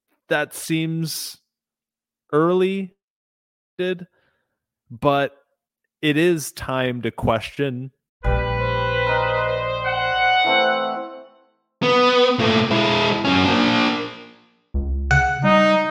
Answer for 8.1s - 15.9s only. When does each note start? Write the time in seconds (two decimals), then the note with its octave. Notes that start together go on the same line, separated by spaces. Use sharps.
8.24 A#1 G3 G4 B4
8.60 C5
9.07 A#4 D#5 G5
9.85 F#5
10.44 E3 A3 C4
11.83 B3
12.39 A#2 A3
12.71 G#3 E4
13.25 F#2 C#4
13.45 A#3 D4
14.74 C#2
15.11 C#3 F#5
15.44 G3 D#4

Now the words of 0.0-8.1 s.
that seems early, did, but it is time to question